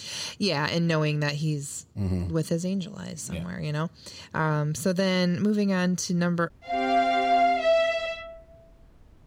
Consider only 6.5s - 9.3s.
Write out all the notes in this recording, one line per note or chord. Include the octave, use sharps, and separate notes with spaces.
C4 G4 F5
E5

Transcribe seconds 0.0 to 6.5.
Yeah, and knowing that he's with his angel eyes somewhere, you know. Um, so then moving on to number